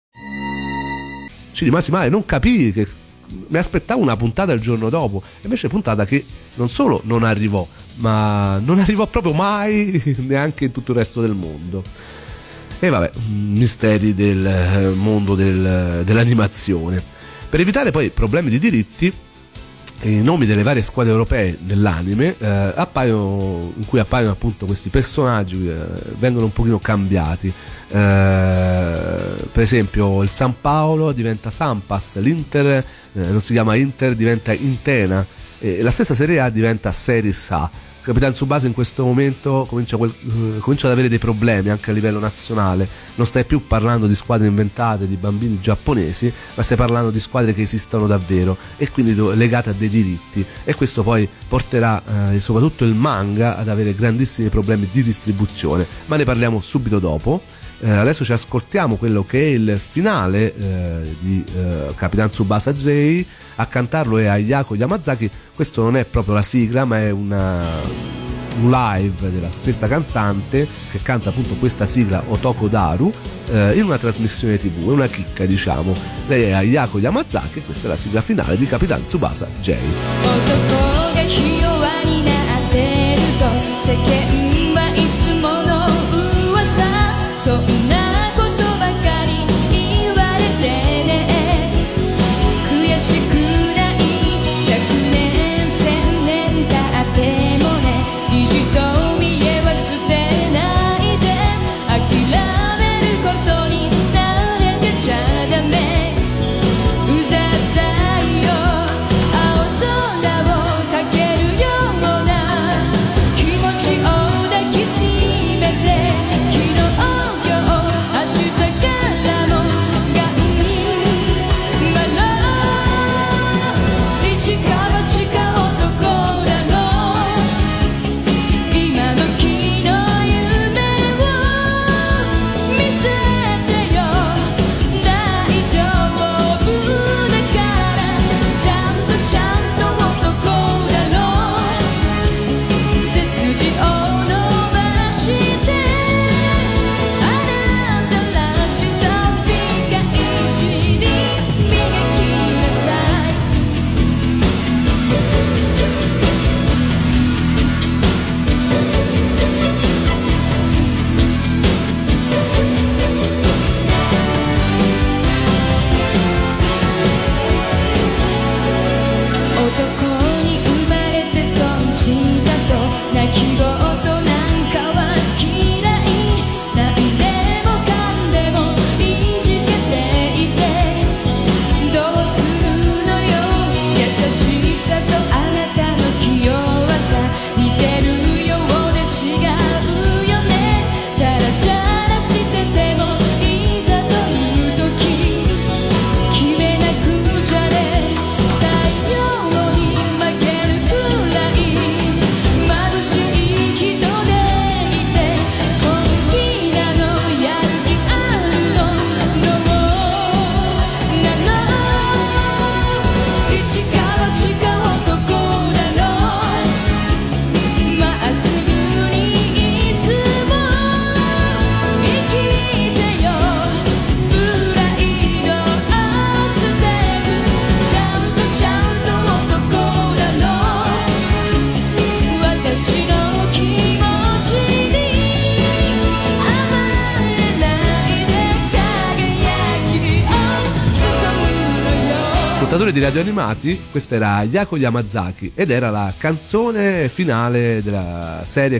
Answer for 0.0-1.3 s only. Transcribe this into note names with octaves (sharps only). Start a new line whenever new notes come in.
C#2 A#5 B6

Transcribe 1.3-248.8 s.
ci rimasi male, non capii che mi aspettavo una puntata il giorno dopo, invece puntata che non solo non arrivò, ma non arrivò proprio mai neanche in tutto il resto del mondo. E vabbè, misteri del eh, mondo del, dell'animazione. Per evitare poi problemi di diritti, i nomi delle varie squadre europee nell'anime eh, appaiono, in cui appaiono appunto questi personaggi eh, vengono un pochino cambiati. Eh, per esempio il San Paolo diventa Sampas l'Inter eh, non si chiama Inter diventa Intena e la stessa Serie A diventa Series A Capitan Tsubasa in questo momento comincia, quel, uh, comincia, ad avere dei problemi anche a livello nazionale. Non stai più parlando di squadre inventate, di bambini giapponesi, ma stai parlando di squadre che esistono davvero e quindi legate a dei diritti. E questo poi porterà uh, soprattutto il manga ad avere grandissimi problemi di distribuzione. Ma ne parliamo subito dopo. Eh, adesso ci ascoltiamo quello che è il finale eh, di eh, Capitan Tsubasa J. A cantarlo è Ayako Yamazaki. Questo non è proprio la sigla, ma è una, un live della stessa cantante che canta appunto questa sigla Otoko Daru eh, in una trasmissione tv, è una chicca diciamo. Lei è Ayako Yamazaki e questa è la sigla finale di Capitan Tsubasa J. ascoltatori di Radio Animati, questa era Yako Yamazaki ed era la canzone finale della serie